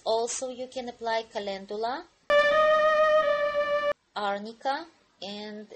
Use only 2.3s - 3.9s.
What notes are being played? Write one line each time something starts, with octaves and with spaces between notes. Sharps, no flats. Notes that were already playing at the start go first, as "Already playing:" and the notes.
Already playing: D5
D#5
D5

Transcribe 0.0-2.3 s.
also you can apply calendula,